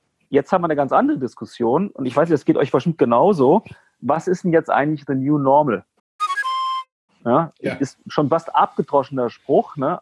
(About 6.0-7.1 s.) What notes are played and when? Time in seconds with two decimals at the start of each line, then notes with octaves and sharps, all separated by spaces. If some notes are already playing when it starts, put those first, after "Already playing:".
6.20 D#6
6.28 C#6
6.36 G#6
6.44 C6